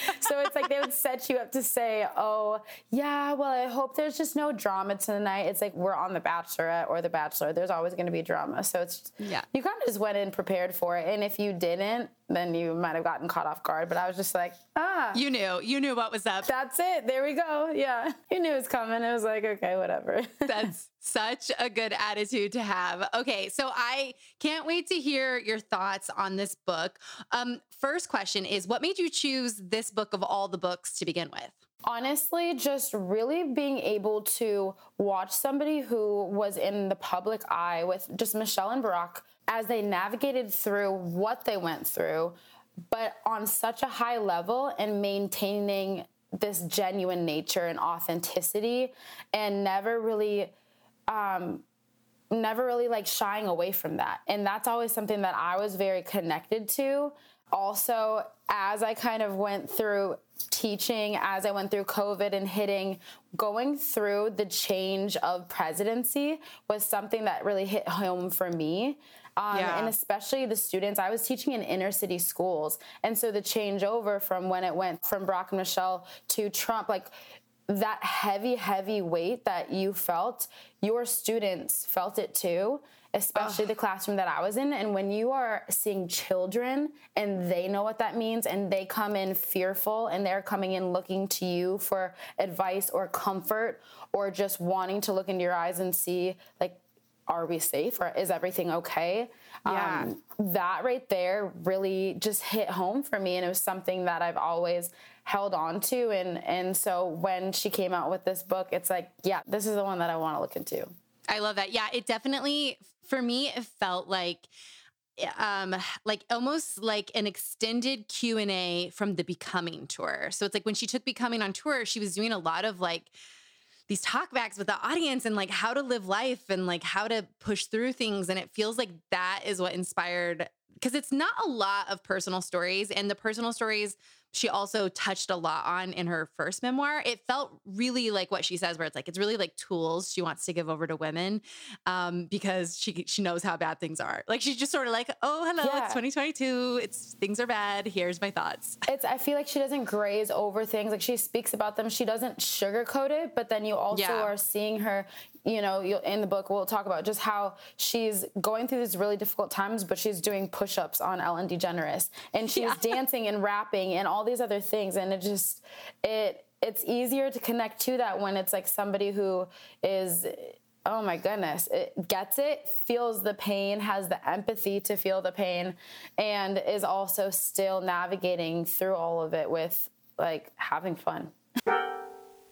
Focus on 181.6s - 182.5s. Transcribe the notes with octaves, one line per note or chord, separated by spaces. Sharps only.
G4 A4 A#4 F#5 G5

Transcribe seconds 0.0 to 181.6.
so it's like they would set you up to say, oh, yeah, well, I hope there's just no drama tonight. It's like we're on The Bachelorette or The Bachelor. There's always gonna be drama. So it's, yeah, you kind of just went in prepared for it. And if you didn't, then you might have gotten caught off guard. But I was just like, ah. You knew. You knew what was up. That's it. There we go. Yeah. You knew it was coming. It was like, okay, whatever. That's such a good attitude to have. Okay. So I can't wait to hear your thoughts on this book. Um, first question is what made you choose this book of all the books to begin with? Honestly, just really being able to watch somebody who was in the public eye with just Michelle and Barack as they navigated through what they went through, but on such a high level and maintaining this genuine nature and authenticity and never really um, never really like shying away from that. And that's always something that I was very connected to. Also, as I kind of went through teaching, as I went through COVID and hitting, going through the change of presidency was something that really hit home for me. Um, yeah. And especially the students, I was teaching in inner city schools. And so the changeover from when it went from Barack and Michelle to Trump, like that heavy, heavy weight that you felt, your students felt it too, especially Ugh. the classroom that I was in. And when you are seeing children and they know what that means and they come in fearful and they're coming in looking to you for advice or comfort or just wanting to look into your eyes and see, like, are we safe or is everything okay? Yeah. Um, that right there really just hit home for me. And it was something that I've always held on to. And, and so when she came out with this book, it's like, yeah, this is the one that I want to look into. I love that. Yeah, it definitely, for me, it felt like, um like almost like an extended q&a from the becoming tour so it's like when she took becoming on tour she was doing a lot of like these talkbacks with the audience and like how to live life and like how to push through things. And it feels like that is what inspired because it's not a lot of personal stories and the personal stories she also touched a lot on in her first memoir. It felt really like what she says, where it's like it's really like tools she wants to give over to women um, because she she knows how bad things are. Like she's just sort of like, oh hello, yeah. it's 2022, it's things are bad. Here's my thoughts. It's I feel like she doesn't graze over things. Like she speaks about them. She doesn't sugarcoat it, but then you also yeah. are seeing her you know, in the book, we'll talk about just how she's going through these really difficult times, but she's doing push ups on Ellen DeGeneres and she's yeah. dancing and rapping and all these other things. And it just, it, it's easier to connect to that when it's like somebody who is oh my goodness it gets it feels the pain has the empathy to feel the pain and is also still navigating through all of it with like having fun